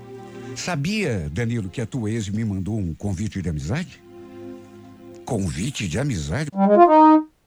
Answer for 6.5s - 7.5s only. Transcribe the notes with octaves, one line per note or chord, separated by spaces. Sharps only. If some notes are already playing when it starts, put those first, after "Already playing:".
G3
G#3
F4
D#4